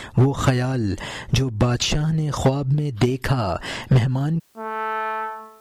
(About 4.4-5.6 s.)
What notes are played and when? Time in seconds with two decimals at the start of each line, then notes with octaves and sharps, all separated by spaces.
4.58 A3